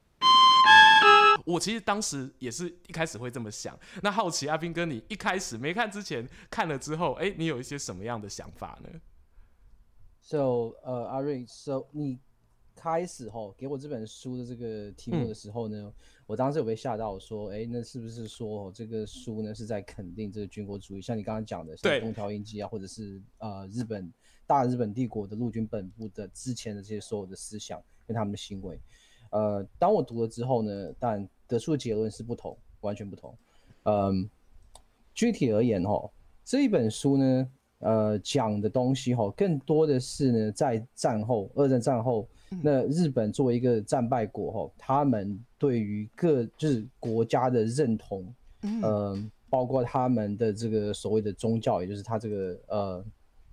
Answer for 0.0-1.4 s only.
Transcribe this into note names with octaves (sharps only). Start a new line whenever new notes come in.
C6
A5 G#6
G#4 E6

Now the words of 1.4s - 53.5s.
我其实当时也是一开始会这么想。那好奇阿斌哥，你一开始没看之前，看了之后，哎，你有一些什么样的想法呢？So，呃，阿瑞，So 你 开始吼给我这本书的这个题目的时候呢，嗯、我当时有被吓到，说，哎，那是不是说这个书呢是在肯定这个军国主义？像你刚刚讲的，像东条英机啊，或者是呃日本大日本帝国的陆军本部的之前的这些所有的思想跟他们的行为，呃，当我读了之后呢，但得出的结论是不同，完全不同。嗯，具体而言吼，这一本书呢。呃讲的东西哈，更多的是呢，在战后二战战后，那日本作为一个战败国哈，他们对于各就是国家的认同，嗯、呃，包括他们的这个所谓的宗教，也就是他这个呃